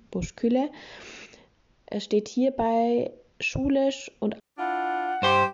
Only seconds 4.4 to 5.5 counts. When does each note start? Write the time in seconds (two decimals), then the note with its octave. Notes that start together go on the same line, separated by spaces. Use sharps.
4.58 D4 E4 F4 F#5
5.22 G2 G4 C5 C6